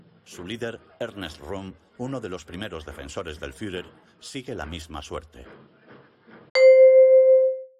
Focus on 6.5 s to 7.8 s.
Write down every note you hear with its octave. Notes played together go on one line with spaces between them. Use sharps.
C5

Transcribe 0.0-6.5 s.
Su líder, Ernest Röhm, uno de los primeros defensores del Führer, sigue la misma suerte.